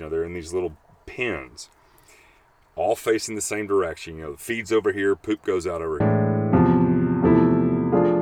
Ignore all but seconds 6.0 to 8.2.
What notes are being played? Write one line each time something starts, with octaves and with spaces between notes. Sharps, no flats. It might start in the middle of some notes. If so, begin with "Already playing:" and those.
Already playing: A2 E3 G#3 D4
E2 C3 F3
E2 C3 F3 A3 E4
F3 A3 D4 F4 G#4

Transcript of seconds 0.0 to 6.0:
you know, they're in these little pens, all facing the same direction. You know, the feed's over here, poop goes out over